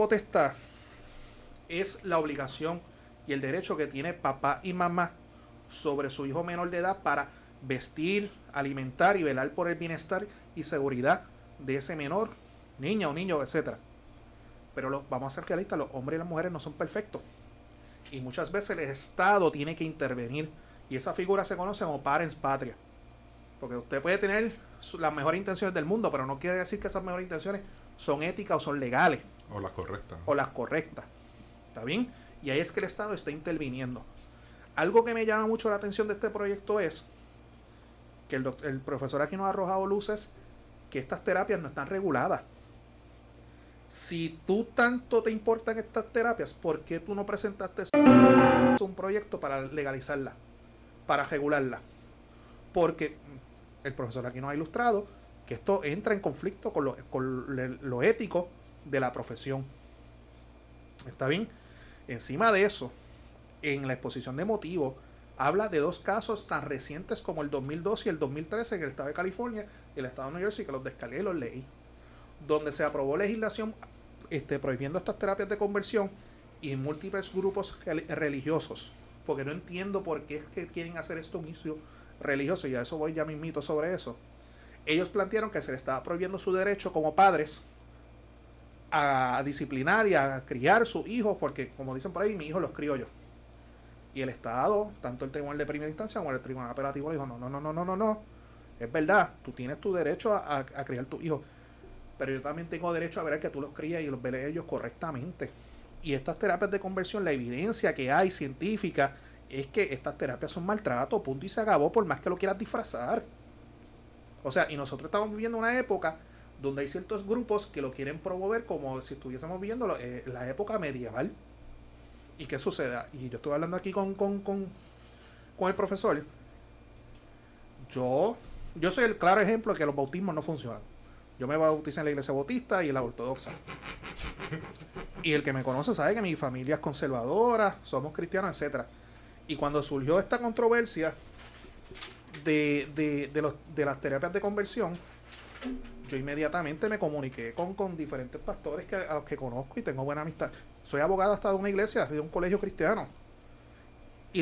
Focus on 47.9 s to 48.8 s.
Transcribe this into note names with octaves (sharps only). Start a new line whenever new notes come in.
D4
B2 C4
B2
E2